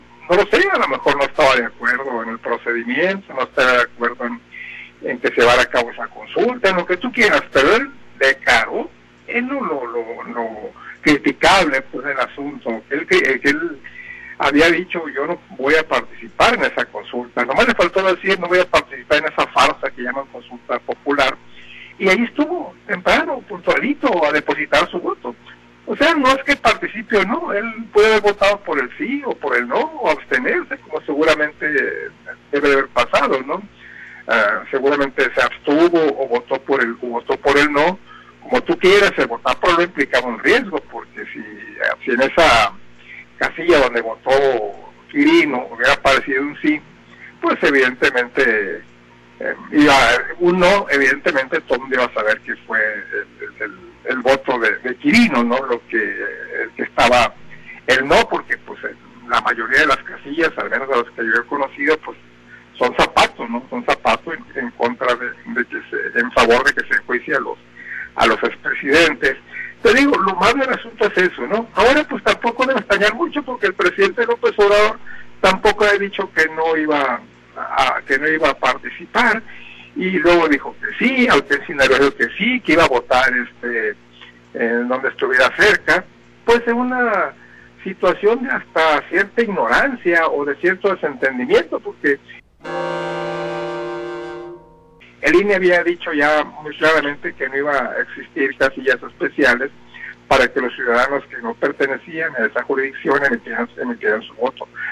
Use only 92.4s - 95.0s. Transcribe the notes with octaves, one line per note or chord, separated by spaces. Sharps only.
D#3 E3 C4 F4 A#4 C#5 D5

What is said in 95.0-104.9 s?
el INE había dicho ya muy claramente que no iba a existir casillas especiales para que los ciudadanos que no pertenecían a esa jurisdicción emitieran, emitieran su voto.